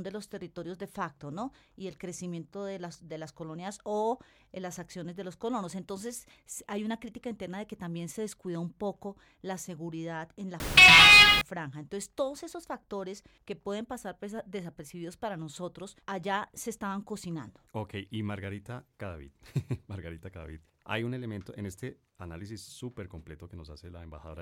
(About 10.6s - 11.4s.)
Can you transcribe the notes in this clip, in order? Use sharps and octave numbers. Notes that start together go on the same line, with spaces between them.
F#4
E3
G#4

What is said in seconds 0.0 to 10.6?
de los territorios de facto, ¿no? Y el crecimiento de las, de las colonias o eh, las acciones de los colonos. Entonces, hay una crítica interna de que también se descuida un poco la seguridad en la